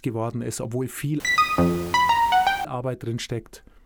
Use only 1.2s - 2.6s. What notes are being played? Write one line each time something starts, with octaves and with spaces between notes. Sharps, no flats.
B6
D#6
F2
B5
A#5
F#5
G5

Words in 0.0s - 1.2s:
geworden ist, obwohl viel